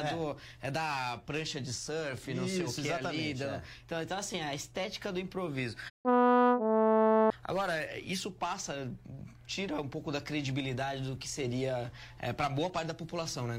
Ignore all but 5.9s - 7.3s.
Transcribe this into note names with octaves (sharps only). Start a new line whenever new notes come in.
B3
A3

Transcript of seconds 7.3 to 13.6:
Agora, isso passa, tira um pouco da credibilidade do que seria é, para boa parte da população, né?